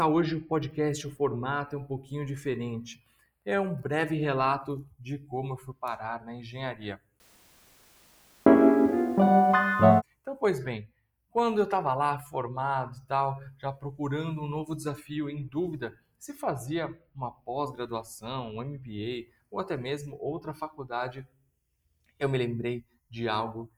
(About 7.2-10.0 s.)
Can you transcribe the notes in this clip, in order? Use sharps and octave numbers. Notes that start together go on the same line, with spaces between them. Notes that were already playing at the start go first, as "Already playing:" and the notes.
A#3 C#4 D4 E4 G4 G#4
B3 F4
G3 D5 F#5
C6 D#6 F#6 A6
G#2 F3 A3 C#5 E5 F#5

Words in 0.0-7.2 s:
hoje o podcast, o formato é um pouquinho diferente. É um breve relato de como eu fui parar na engenharia.